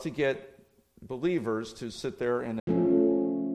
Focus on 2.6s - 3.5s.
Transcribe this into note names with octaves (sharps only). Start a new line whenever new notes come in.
F3 A3 C#4